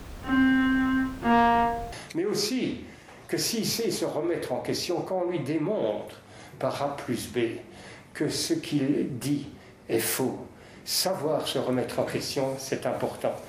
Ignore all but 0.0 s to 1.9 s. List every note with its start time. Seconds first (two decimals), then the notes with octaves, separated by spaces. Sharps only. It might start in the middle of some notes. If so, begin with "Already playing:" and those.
0.24 C4
1.23 A#3